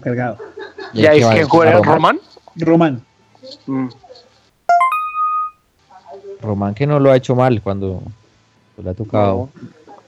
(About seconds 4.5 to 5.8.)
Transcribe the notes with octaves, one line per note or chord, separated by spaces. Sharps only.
F5
C6
D#6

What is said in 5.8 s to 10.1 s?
Román que no lo ha hecho mal cuando le ha tocado.